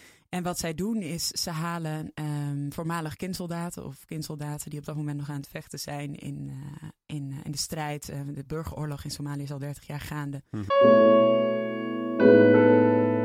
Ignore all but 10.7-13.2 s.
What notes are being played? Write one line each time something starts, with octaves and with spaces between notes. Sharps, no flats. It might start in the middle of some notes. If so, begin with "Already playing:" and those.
Already playing: C#5
B2 A3 E4
A2 G#3 B3 D#4 B4
A4